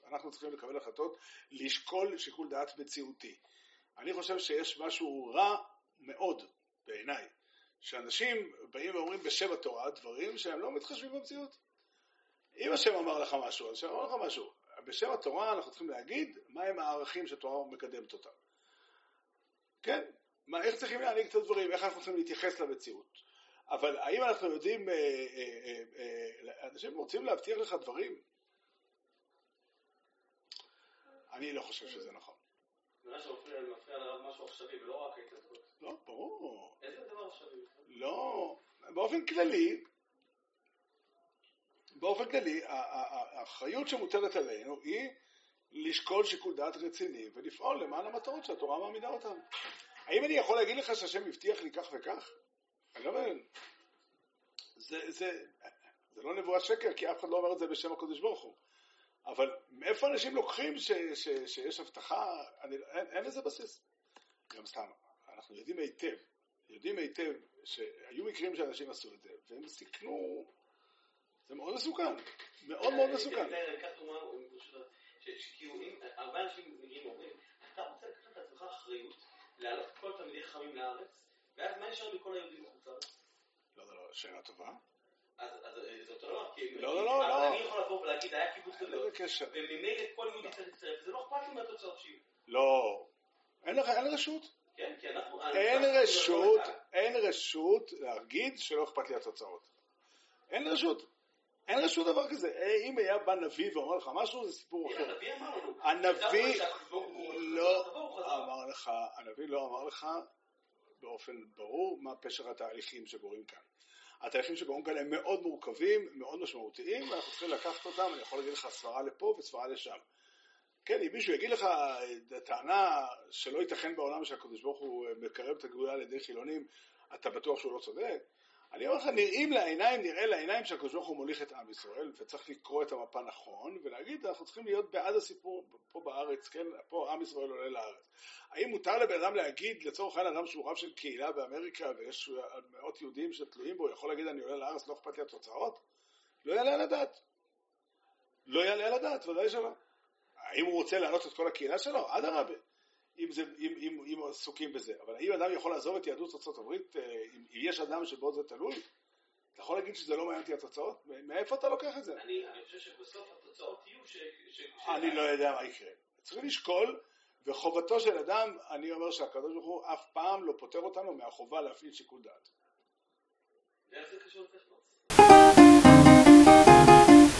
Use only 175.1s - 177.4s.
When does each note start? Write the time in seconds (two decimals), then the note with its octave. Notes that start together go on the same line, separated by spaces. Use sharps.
175.19 G#4
175.29 D#4 G4
175.57 D4 F4
175.84 F2 D3 C4 D#4
176.06 C4 D#4
176.26 D4 F4
176.46 D#4 G4
176.67 D2 C3 D#3 F4 G#4
176.87 F4 G#4
177.08 D4 F4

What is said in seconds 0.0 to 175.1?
אנחנו צריכים לקבל החלטות, לשקול שיקול דעת מציאותי. אני חושב שיש משהו רע מאוד בעיניי, שאנשים באים ואומרים בשם התורה דברים שהם לא מתחשבים במציאות. אם השם אמר לך משהו, אז השם אמר לך משהו. בשם התורה אנחנו צריכים להגיד מהם הערכים שהתורה מקדמת אותם. כן? מה, איך צריכים להנהיג את הדברים, איך אנחנו צריכים להתייחס למציאות. אבל האם אנחנו יודעים, אה, אה, אה, אה, אנשים רוצים להבטיח לך דברים? אני לא חושב שזה נכון. נראה שמפריע מפריע לרב משהו עכשווי ולא רק ההתנתקות. לא, ברור. איזה דבר עכשווי? לא, באופן כללי, באופן כללי, האחריות שמוטלת עלינו היא לשקול שיקול דעת רציני ולפעול למען המטרות שהתורה מעמידה אותנו. האם אני יכול להגיד לך שהשם הבטיח לי כך וכך? אני לא מבין. זה, זה, זה לא נבואת שקר, כי אף אחד לא אומר את זה בשם הקדוש ברוך הוא. אבל מאיפה אנשים לוקחים ש, ש, שיש הבטחה? אני, אין, אין לזה בסיס. גם סתם, אנחנו יודעים היטב, יודעים היטב שהיו מקרים שאנשים עשו את זה, והם סיכנו, זה מאוד מסוכן, מאוד מאוד מסוכן. אני אקח דוגמה, ברשותך, ש- שכאילו אם הרבה אנשים מגיעים ואומרים, אתה רוצה לקחת לעצמך אחריות להעלות כל תלמידי חכמים לארץ, ואז מה נשאר מכל היהודים בחוץ לארץ? לא, לא, לא, שאלה טובה. אז אז זה אותו דבר, כי לא, לא. אני יכול לבוא ולהגיד, היה קיבוץ אין גדול. וממילא כל יהודי צריך להצטרף, זה לא אכפת לי מהתוצאות שיהיו. לא, אין לך, אין רשות. כן, כי אנחנו... אין אנחנו- רשות, אין רשות להגיד שלא אכפת לי התוצאות. אין רשות. אין רשות דבר כזה. אה, אם היה בא נביא ואומר לך משהו, זה סיפור אחר. הנביא אמר לנו. הנביא לא. אמר לך, הנביא לא אמר לך באופן ברור מה פשר התהליכים שקורים כאן. התהליכים שקורים כאן הם מאוד מורכבים, מאוד משמעותיים, ואנחנו צריכים לקחת אותם, אני יכול להגיד לך סברה לפה וסברה לשם. כן, אם מישהו יגיד לך אה, טענה שלא ייתכן בעולם שהקדוש ברוך הוא מקרב את הגאולה על ידי חילונים, אתה בטוח שהוא לא צודק? אני אומר לך, נראים לעיניים, נראה לעיניים שהקדוש ברוך הוא מוליך את עם ישראל, וצריך לקרוא את המפה נכון, ולהגיד, אנחנו צריכים להיות בעד הסיפור פה בארץ, כן, פה עם ישראל עולה לארץ. האם מותר לבן אדם להגיד, לצורך העניין, אדם שהוא רב של קהילה באמריקה, ויש מאות יהודים שתלויים בו, יכול להגיד, אני עולה לארץ, לא אכפת לי התוצאות? לא יעלה על הדעת. לא יעלה על הדעת, ודאי שלא. האם הוא רוצה להעלות את כל הקהילה שלו? אדרבה. אם, זה, אם, אם, אם עסוקים בזה. אבל האם אדם יכול לעזוב את יהדות הברית, אה, אם, אם יש אדם שבו זה תלוי? אתה יכול להגיד שזה לא מעניין אותי התוצאות? מאיפה אתה לוקח את זה? אני אני חושב שבסוף התוצאות יהיו ש... ש- ש- אני לא יודע מה יקרה. צריך לשקול, וחובתו של אדם, אני אומר שהקדוש ברוך הוא אף פעם לא פוטר אותנו מהחובה להפעיל שיקול דעת. איך זה קשור לטכנוס?